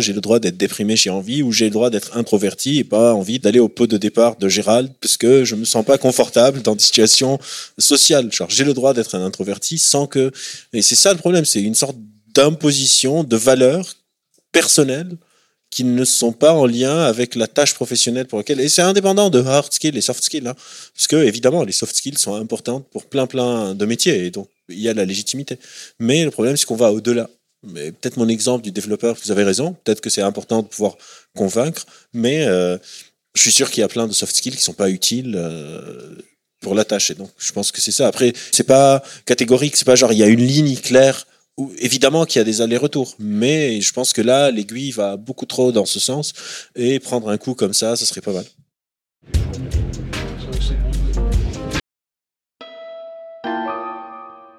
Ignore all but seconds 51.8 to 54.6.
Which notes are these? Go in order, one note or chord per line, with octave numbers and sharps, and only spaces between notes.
E5
A#3 E4 F4 G5 A5
C#5 D6 D#6